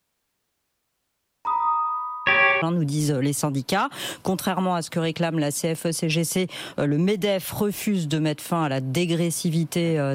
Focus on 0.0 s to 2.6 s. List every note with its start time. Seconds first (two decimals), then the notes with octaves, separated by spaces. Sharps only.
1.45 A#5 B5 D#6
2.27 G4 C#5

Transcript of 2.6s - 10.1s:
hein, nous disent les syndicats. Contrairement à ce que réclame la CFE-CGC, le MEDEF refuse de mettre fin à la dégressivité